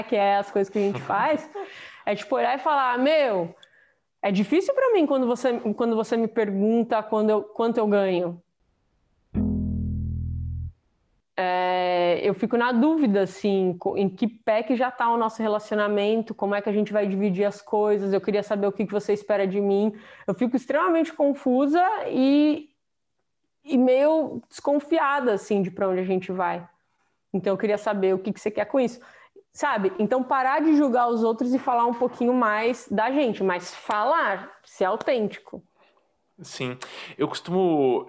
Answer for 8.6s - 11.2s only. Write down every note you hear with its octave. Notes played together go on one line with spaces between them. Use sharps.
E1 G#3 B3